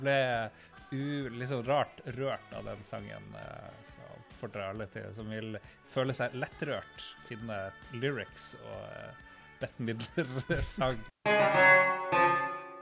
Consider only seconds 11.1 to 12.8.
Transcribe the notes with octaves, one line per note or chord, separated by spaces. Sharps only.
G#3
G3
F#3
F3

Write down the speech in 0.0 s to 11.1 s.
ble u, liksom rart rørt av den sangen. eh, Så oppfordrer alle til som vil føle seg lettrørt, finne lyrics og Bette Midler-sang.